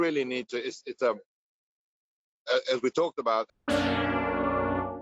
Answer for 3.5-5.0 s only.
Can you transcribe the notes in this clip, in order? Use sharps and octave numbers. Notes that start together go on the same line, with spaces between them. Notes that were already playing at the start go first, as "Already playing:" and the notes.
B1 F#2 A#3 C#4 D4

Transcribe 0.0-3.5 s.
really need to. It's, it's a um, as we talked about